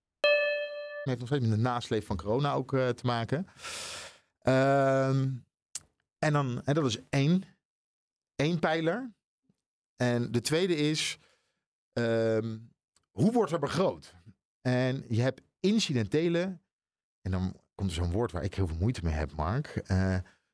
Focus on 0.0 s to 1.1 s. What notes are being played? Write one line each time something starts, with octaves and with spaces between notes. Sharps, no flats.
D5